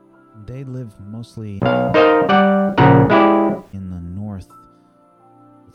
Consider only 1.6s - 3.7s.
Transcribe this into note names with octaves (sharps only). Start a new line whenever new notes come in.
B1 F5
D#4 A#4 C5 D#5 F5
G3 D5 F#5
A#1 A#2 C#3 F#5 A#5
G#3 E4 G4 D5